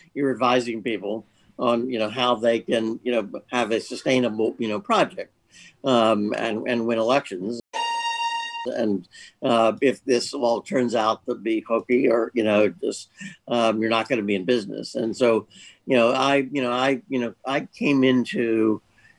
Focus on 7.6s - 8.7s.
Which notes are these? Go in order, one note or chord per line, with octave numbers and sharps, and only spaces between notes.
A#5